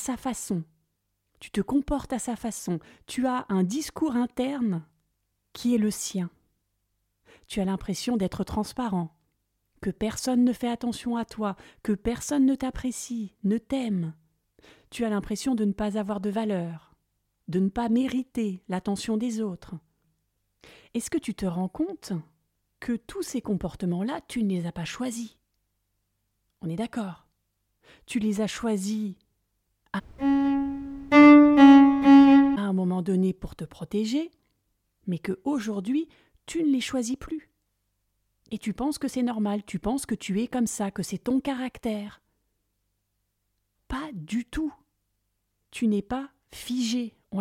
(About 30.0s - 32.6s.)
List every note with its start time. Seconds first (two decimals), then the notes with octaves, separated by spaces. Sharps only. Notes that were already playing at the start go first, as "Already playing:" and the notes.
30.20 C#4
31.12 D4
31.57 C#4
32.03 C#4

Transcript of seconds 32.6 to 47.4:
un moment donné pour te protéger, mais que aujourd'hui, tu ne les choisis plus. Et tu penses que c'est normal, tu penses que tu es comme ça, que c'est ton caractère, pas du tout. Tu n'es pas figé, on